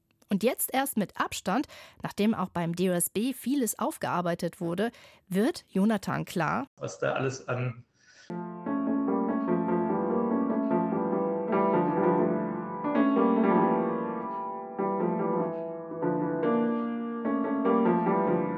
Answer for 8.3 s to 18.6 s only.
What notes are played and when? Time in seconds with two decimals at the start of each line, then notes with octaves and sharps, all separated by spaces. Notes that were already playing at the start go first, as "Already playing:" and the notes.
Already playing: F3 A3
8.66 A3 C#4
8.87 A3 C#4
9.08 G3 A#3
9.28 A3 C#4
9.48 F3 A3
9.68 F3 A3
9.89 E3 G3
10.09 G3 A#3
10.30 A3 C#4
10.50 A3 C#4
10.71 F3 A3
10.91 E3 G3
11.12 E3 G3
11.48 A3
11.52 E3 G3
11.73 D3 F3
11.88 E3
11.97 G3
12.03 D3 F3
12.18 F3 A3
12.84 D4
12.95 A3 C#4
13.16 G3 A#3
13.36 A3
13.44 G3
13.50 F3
13.57 E3 G3
14.79 E3 G3
15.00 F3 A3
15.19 E3 G3
15.33 F3
15.40 E3
15.91 E3
16.02 D3 F3
16.22 E3
16.43 A#3 D4
17.25 A3 C#4
17.44 A3 C#4
17.65 G3 A#3
17.85 F3 A3
18.06 E3 G3
18.26 D3 F3